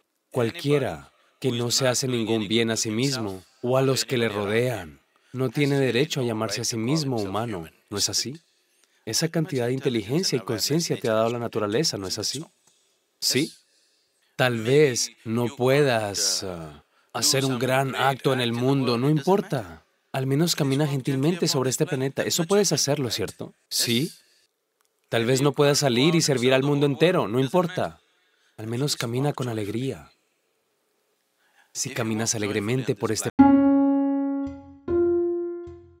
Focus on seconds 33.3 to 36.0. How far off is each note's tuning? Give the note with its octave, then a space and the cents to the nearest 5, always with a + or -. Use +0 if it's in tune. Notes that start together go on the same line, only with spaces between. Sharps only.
C#4 +0
F4 -10